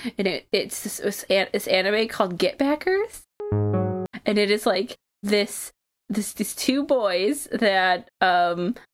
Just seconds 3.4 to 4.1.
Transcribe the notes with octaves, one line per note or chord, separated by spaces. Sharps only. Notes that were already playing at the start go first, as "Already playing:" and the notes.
Already playing: G#4
G#2
F#3